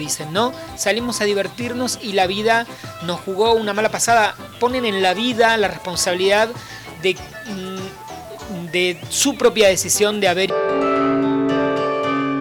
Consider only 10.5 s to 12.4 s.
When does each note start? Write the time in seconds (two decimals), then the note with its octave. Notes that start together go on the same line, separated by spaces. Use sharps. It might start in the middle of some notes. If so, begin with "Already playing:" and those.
Already playing: F3 A3 G4 A4 D5
10.69 C#4
10.81 E5
10.96 C#3
11.22 A3
11.49 F3 D5
11.76 C#4 D5
12.03 C#3 D5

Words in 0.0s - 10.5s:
dicen, ¿no? Salimos a divertirnos y la vida nos jugó una mala pasada. Ponen en la vida la responsabilidad de, mm, de su propia decisión de haber